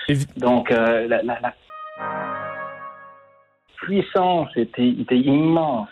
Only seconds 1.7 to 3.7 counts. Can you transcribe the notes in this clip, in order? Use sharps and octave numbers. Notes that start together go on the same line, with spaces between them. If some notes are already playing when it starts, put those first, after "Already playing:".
Already playing: D#5
G#2 D#3 G3 C4
C#5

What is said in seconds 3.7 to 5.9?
puissance était, immense.